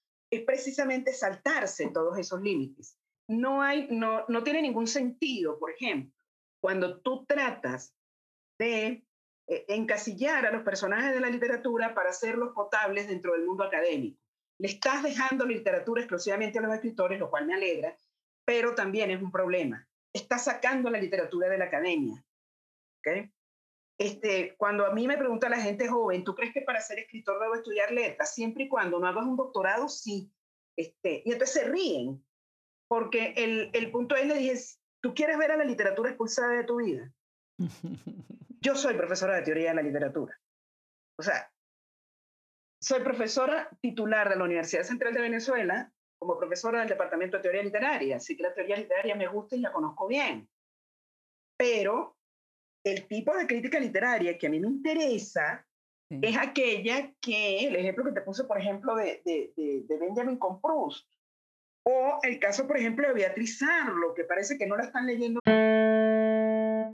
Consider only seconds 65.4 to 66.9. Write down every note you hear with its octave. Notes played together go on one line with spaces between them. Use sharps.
A3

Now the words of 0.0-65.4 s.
es precisamente saltarse todos esos límites. No, hay, no, no tiene ningún sentido, por ejemplo, cuando tú tratas de eh, encasillar a los personajes de la literatura para hacerlos potables dentro del mundo académico. Le estás dejando literatura exclusivamente a los escritores, lo cual me alegra, pero también es un problema está sacando la literatura de la academia. ¿okay? Este, cuando a mí me pregunta la gente joven, ¿tú crees que para ser escritor debo estudiar letras? Siempre y cuando no hagas un doctorado, sí. Este, y entonces se ríen, porque el, el punto es, le dije, ¿tú quieres ver a la literatura expulsada de tu vida? Yo soy profesora de teoría de la literatura. O sea, soy profesora titular de la Universidad Central de Venezuela como profesora del Departamento de Teoría Literaria, así que la teoría literaria me gusta y la conozco bien. Pero el tipo de crítica literaria que a mí me interesa es aquella que, el ejemplo que te puse, por ejemplo, de, de, de, Benjamin Comprust, o el caso, por ejemplo, de Beatriz Sarlo, que parece que no la están leyendo